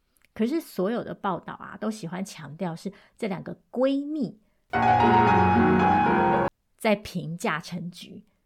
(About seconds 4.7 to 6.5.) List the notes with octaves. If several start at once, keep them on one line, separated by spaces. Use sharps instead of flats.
A#1 F#5
G#5
F#5
A#2 G#3 A#5
A#5
F#2 G#5
D#3 F#3 A#3
C#2 G#5
C#3 F3 G#3 A#4
C#5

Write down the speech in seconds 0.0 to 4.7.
可是所有的报道啊，都喜欢强调是这两个闺蜜